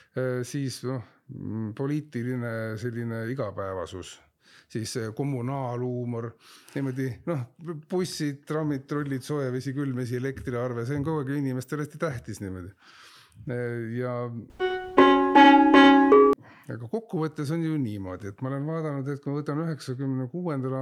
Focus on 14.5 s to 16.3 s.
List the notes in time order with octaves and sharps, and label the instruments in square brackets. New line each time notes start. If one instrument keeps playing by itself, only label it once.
[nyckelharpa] F#4
[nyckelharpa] C#4 [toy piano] F#4
[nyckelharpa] C#4 [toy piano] D#4
[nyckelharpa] C#4 [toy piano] F#4
[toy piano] G#4